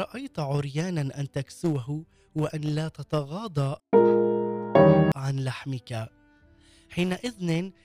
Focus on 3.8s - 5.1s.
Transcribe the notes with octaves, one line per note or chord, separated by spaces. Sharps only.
A#2 G#3 A#4
E2 D#3 G3 C#5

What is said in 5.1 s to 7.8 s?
عن لحمك. حينئذ